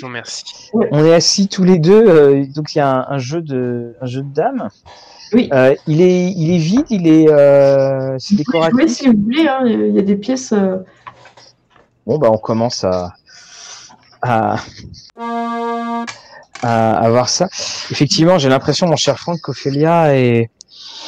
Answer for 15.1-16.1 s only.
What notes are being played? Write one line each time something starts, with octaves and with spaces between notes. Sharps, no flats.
A#3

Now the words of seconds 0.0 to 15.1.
Je vous remercie. On est assis tous les deux. euh, donc il y a un, un jeu de un jeu de dames. Oui. Euh, il est il est vide. Il est euh, c'est décoratif. Oui, si vous voulez, hein, il y a des pièces. euh, Bon bah on commence à à